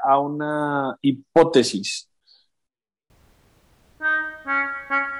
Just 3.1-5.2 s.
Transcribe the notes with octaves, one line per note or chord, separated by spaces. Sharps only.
D#4
C#4
C#4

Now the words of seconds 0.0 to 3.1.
a una hipótesis.